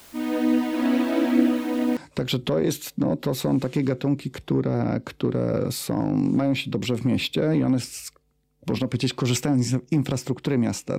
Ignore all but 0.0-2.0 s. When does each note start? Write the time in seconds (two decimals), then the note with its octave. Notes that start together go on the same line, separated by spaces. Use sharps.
0.12 B3 D#4
0.70 C#4 E4
0.98 C#4 E4
1.27 B3 D#4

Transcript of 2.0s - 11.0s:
także to jest, no, to są takie gatunki, które, które są, mają się dobrze w mieście i one można powiedzieć, korzystają z infrastruktury miasta.